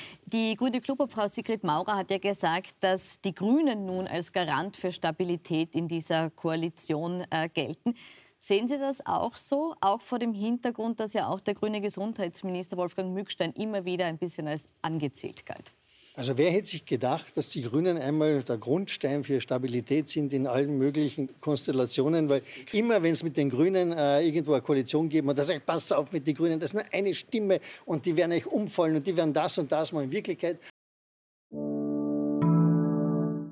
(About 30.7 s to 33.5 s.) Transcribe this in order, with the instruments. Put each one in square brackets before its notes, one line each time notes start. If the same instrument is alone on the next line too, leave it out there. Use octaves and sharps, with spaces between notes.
[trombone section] D2 A3 D4
[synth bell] E3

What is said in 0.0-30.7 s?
Die grüne Klubobfrau Sigrid Maurer hat ja gesagt, dass die Grünen nun als Garant für Stabilität in dieser Koalition äh, gelten. Sehen Sie das auch so, auch vor dem Hintergrund, dass ja auch der grüne Gesundheitsminister Wolfgang Mückstein immer wieder ein bisschen als angezählt galt? Also wer hätte sich gedacht, dass die Grünen einmal der Grundstein für Stabilität sind in allen möglichen Konstellationen, weil immer wenn es mit den Grünen äh, irgendwo eine Koalition gibt, und da sagt, passt auf mit den Grünen, das ist nur eine Stimme und die werden euch umfallen und die werden das und das mal. In Wirklichkeit